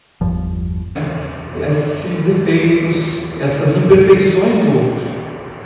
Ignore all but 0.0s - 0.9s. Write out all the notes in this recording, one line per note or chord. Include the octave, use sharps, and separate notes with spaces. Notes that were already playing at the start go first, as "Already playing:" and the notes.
G1 E2 G2 F3